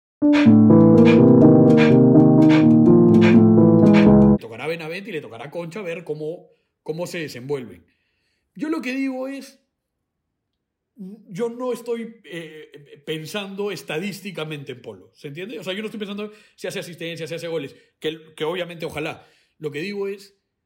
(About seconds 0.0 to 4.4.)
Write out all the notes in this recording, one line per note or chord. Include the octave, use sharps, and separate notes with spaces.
D4
A2
E3
A#3
C3
D#3
A#3
C3
D#3
D#4
A#2
F3
A2
A2
E3
G#3
C#2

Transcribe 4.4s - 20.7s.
tocará a Benavente, y le tocará a Concha ver cómo, cómo se desenvuelven. Yo lo que digo es, yo no estoy eh, pensando estadísticamente en Polo, ¿se entiende? O sea, yo no estoy pensando si hace asistencia, si hace goles, que, que obviamente ojalá. Lo que digo es,